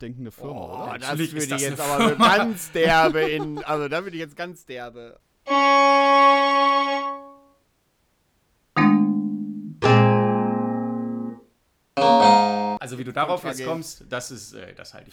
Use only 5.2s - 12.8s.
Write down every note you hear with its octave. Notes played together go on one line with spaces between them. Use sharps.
C#4 C#6
D#3 G#3 A3 B3 D4 E4
A#2 G#3 C4
C#3 A#3
G#2 D#4 F5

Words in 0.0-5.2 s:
denkende Firma, Oh, oder? Das würde ich jetzt aber so ganz derbe in. Also da würde ich jetzt ganz derbe.